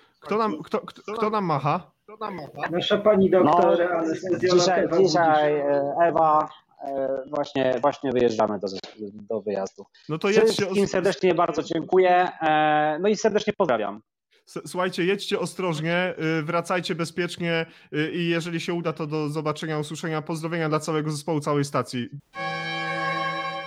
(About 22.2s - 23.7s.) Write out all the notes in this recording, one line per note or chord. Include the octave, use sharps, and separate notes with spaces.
E3 C#5 G5